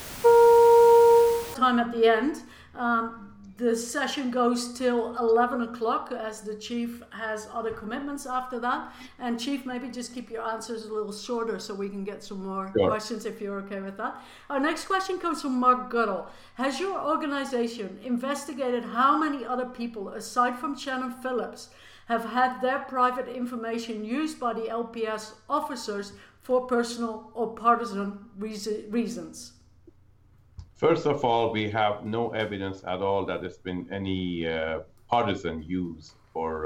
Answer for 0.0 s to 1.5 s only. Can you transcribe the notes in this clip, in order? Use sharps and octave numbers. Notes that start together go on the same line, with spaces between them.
A#4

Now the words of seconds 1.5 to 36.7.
time at the end, um, the session goes till 11 o'clock as the chief has other commitments after that. And chief, maybe just keep your answers a little shorter so we can get some more sure. questions if you're okay with that. Our next question comes from Mark Goodall. Has your organization investigated how many other people, aside from Shannon Phillips, have had their private information used by the LPS officers for personal or partisan reasons? First of all, we have no evidence at all that there's been any uh, partisan use for